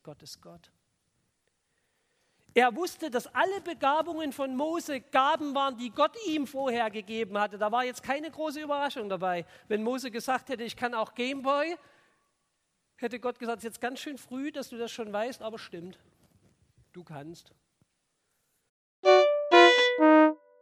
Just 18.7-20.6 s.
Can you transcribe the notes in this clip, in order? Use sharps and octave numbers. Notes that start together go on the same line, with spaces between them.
F#4 D5
F4 B4
D#4